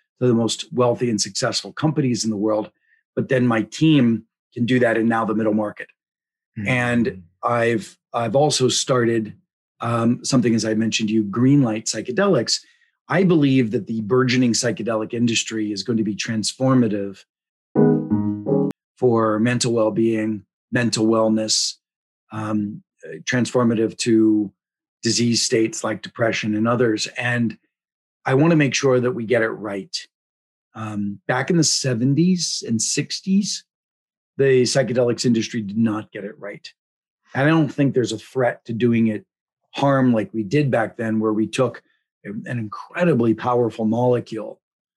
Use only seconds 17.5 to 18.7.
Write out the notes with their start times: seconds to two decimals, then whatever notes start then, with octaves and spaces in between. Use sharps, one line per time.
17.75 D#3 G#3 B3
18.10 G#2
18.46 D#3 G3 C#4 G#4